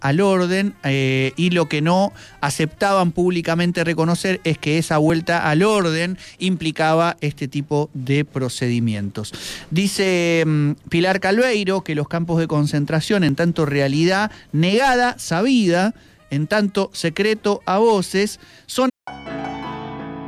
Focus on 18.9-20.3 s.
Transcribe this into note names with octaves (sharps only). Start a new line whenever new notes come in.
C#2 F#5
C#3 E3 A3 E5
G5
C#2 F#5
A5
C#3 E3 A3 B5
A5
C#2
C#3 E3 A3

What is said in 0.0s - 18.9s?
al orden eh, y lo que no aceptaban públicamente reconocer es que esa vuelta al orden implicaba este tipo de procedimientos. Dice mm, Pilar Calveiro que los campos de concentración en tanto realidad negada, sabida, en tanto secreto a voces, son